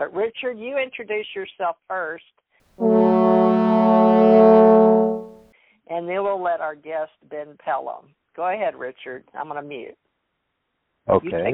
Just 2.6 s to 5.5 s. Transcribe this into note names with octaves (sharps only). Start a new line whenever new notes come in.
F#3 A3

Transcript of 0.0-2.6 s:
But Richard, you introduce yourself first,